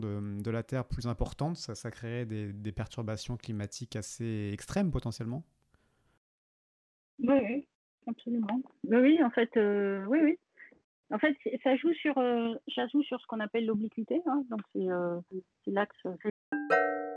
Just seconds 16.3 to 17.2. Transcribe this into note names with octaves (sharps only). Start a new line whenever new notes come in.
D4
A#4 B4 C#5 E5 F#5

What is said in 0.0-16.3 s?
de, la Terre plus importantes, ça, créerait des, perturbations climatiques assez extrêmes potentiellement Oui, absolument. Oui, en fait, euh, oui, oui. En fait, ça joue sur, euh, ça joue sur ce qu'on appelle l'obliquité. Hein. C'est